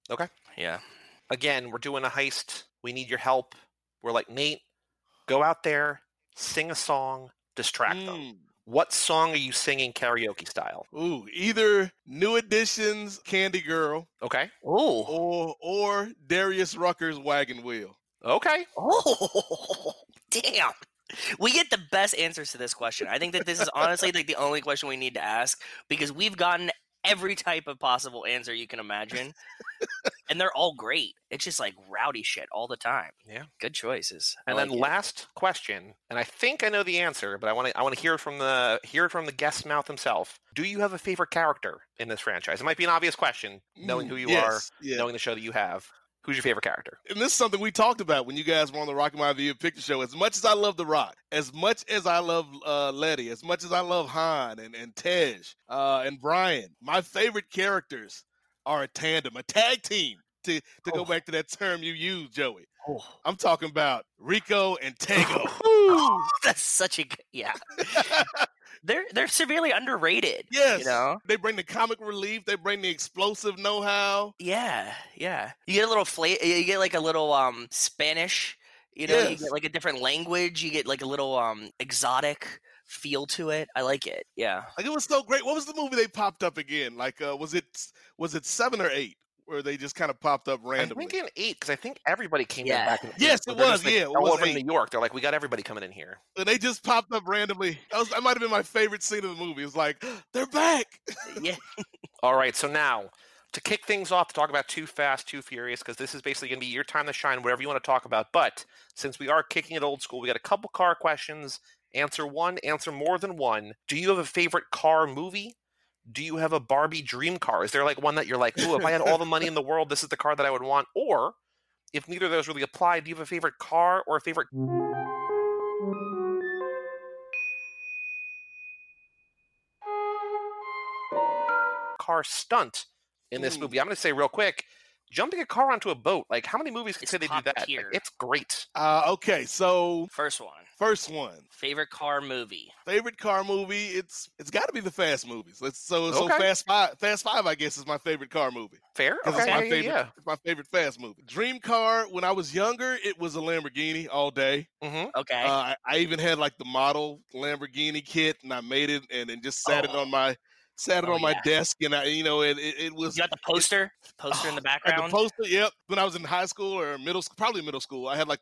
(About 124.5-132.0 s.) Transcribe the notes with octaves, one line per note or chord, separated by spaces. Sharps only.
C3
F4
G#4
G5
C6
G#4
C6
G3
D#6
F#4
A6
C5
D#7
G#4
C6
B4 D5 A#5
F6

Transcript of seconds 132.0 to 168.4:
car stunt in this Hmm. movie? I'm going to say real quick jumping a car onto a boat. Like, how many movies can It's say they do that? Like, it's great. Uh, okay, so First one, first one, Favorite car movie. favorite car movie. It's it's got to be the Fast movies. Let's so so Fast Five. Fast Five, I guess, is my favorite car movie. Fair. Okay. it's my yeah, favorite. yeah, It's my favorite Fast movie. Dream car. When I was younger, it was a Lamborghini all day. yeah. hmm Okay. Uh, I, I even had like the model Lamborghini kit, and I made it, and then just sat it Oh. on my sat it Oh, on my yeah. desk, and I, you know, and it, it was you got the poster? Poster in the background? the poster. Yep. When I was in high school or middle, school, probably middle school, I had like